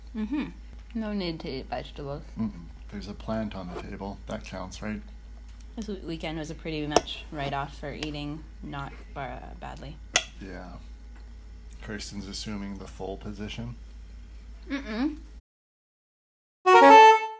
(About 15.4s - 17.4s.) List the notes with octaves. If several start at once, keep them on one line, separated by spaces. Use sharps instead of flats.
F#4
A#4
C#4
A4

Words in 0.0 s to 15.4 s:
Mm-hmm. No need to eat vegetables. Mm-mm. There's a plant on the table. That counts, right? This weekend was a pretty much write off for eating not bar- badly. Yeah. Kirsten's assuming the full position. Mm-mm.